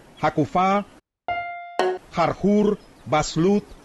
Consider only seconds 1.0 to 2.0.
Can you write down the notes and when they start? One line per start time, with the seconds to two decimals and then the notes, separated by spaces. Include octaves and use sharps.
1.28 F5
1.79 F#3